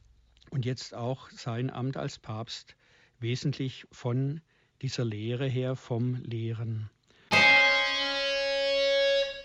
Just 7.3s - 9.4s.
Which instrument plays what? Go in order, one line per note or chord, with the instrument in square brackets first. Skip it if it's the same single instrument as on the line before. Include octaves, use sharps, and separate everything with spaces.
[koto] C5 D#5 [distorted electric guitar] C#5 G#5